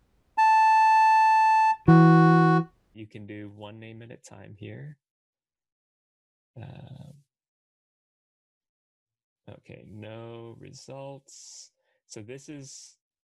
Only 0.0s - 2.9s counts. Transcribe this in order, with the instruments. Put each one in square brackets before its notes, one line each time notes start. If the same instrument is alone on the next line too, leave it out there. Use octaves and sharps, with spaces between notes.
[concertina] A5
[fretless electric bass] E3 [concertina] F#4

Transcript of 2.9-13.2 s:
You can do one name at a time here. Um, okay, no results. So this is,